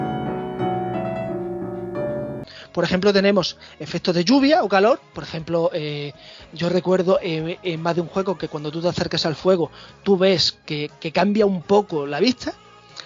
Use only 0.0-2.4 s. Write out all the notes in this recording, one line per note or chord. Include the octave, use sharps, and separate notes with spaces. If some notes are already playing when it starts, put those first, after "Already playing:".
Already playing: E1 D2 C#3 E3 F#5
B1 B2 F#3
B1 A#2 F#3 F#5
C#2 B2 F#3 E5
E5
E5
A#1 A#2 F#3
A#1 A#2 F#3
E1 D2 C#3 E3 D5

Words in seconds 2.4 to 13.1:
Por ejemplo, tenemos efectos de lluvia o calor. Por ejemplo, eh, yo recuerdo eh, en más de un juego que cuando tú te acercas al fuego, tú ves que cambia un poco la vista.